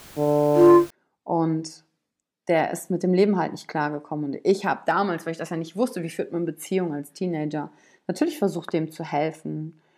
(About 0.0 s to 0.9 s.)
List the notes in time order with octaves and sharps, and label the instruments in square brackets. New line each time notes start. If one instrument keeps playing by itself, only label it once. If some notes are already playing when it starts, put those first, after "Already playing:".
[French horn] D3
[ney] F4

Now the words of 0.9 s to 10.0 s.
Und der ist mit dem Leben halt nicht klargekommen. Und ich habe damals, weil ich das ja nicht wusste, wie führt man Beziehungen als Teenager, natürlich versucht, dem zu helfen,